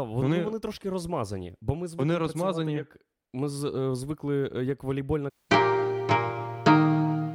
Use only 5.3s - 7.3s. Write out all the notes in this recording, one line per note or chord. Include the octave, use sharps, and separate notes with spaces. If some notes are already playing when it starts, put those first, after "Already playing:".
A#2 A#3 G4
A#2 A#3
D#3 A#3